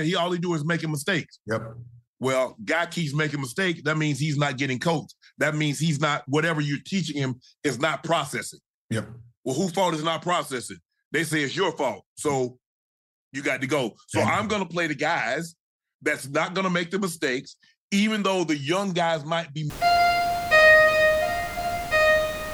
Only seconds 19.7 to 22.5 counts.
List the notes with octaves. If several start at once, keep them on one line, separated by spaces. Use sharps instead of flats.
F5
D#5
D#5
F5
F5
D#5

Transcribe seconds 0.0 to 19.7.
he all he do is making mistakes?" Yep. Well, guy keeps making mistakes. That means he's not getting coached. That means he's not whatever you're teaching him is not processing. Yep. Well, who fault is not processing? They say it's your fault. So you got to go. So I'm going to play the guys that's not going to make the mistakes, even though the young guys might be